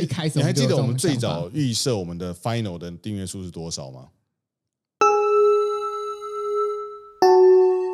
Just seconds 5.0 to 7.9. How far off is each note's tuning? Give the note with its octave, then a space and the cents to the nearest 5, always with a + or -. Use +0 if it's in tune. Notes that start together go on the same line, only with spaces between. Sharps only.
G#4 +0 E6 +0
F#4 +0 A5 +15